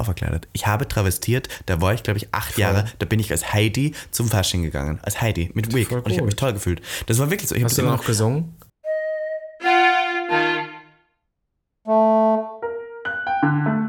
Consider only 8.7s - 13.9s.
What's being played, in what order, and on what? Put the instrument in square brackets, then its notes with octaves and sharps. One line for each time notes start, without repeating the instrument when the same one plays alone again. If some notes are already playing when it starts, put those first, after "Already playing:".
[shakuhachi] D#5
[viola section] F4 [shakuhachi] F#5
[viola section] D#3 F4 [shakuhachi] A5
[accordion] A3
[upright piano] A#4
F#6
G5
D3
A3